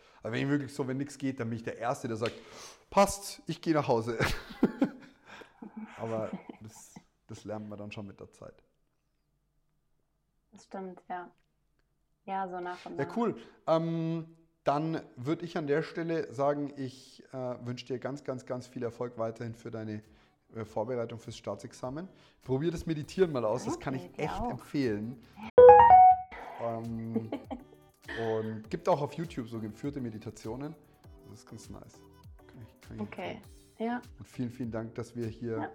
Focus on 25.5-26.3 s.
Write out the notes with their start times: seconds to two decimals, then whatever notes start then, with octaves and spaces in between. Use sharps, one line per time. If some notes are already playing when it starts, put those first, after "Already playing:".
25.58 B4
25.69 G#5
25.79 A#5
25.90 F#5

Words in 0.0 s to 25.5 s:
Also wenn ich wirklich so, wenn nichts geht, dann bin ich der Erste, der sagt, passt, ich gehe nach Hause. Aber das, das lernt man dann schon mit der Zeit. Das stimmt, ja. Ja, so nach und nach. Ja, cool. Ähm, dann würde ich an der Stelle sagen, ich äh, wünsche dir ganz, ganz, ganz viel Erfolg weiterhin für deine Vorbereitung fürs Staatsexamen. Probier das Meditieren mal aus, das kann ich echt auch. empfehlen.